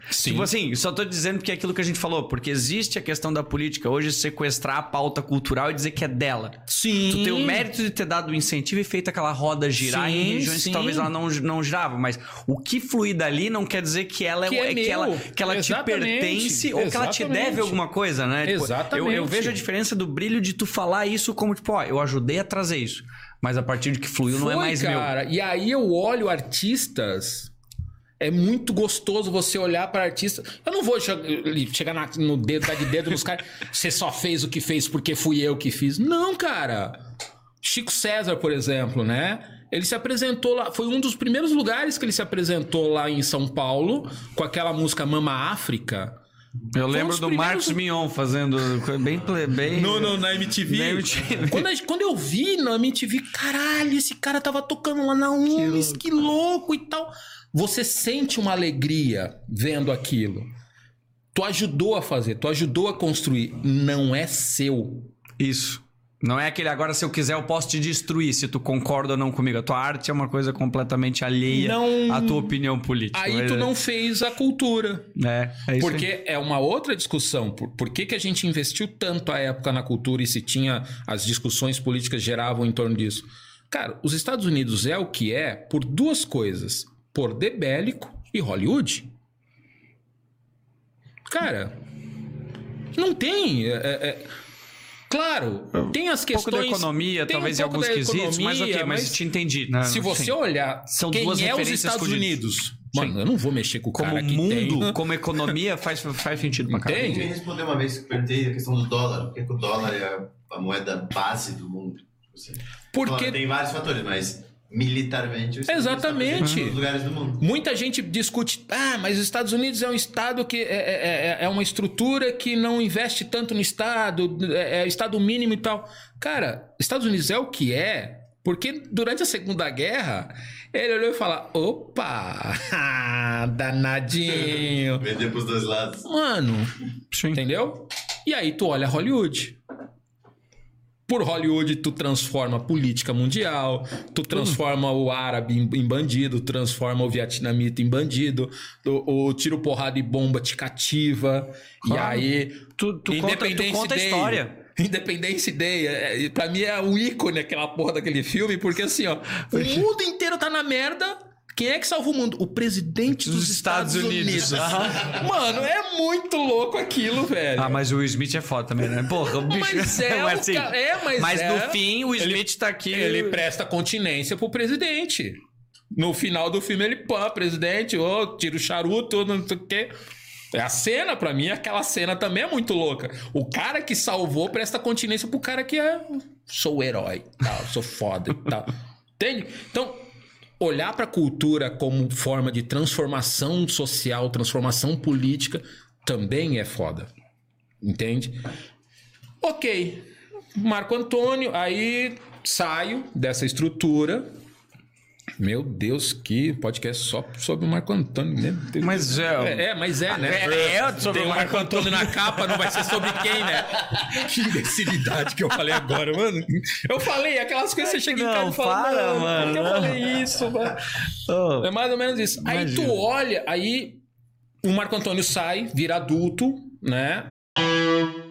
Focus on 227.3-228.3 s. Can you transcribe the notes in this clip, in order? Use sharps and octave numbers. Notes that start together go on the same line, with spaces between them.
E3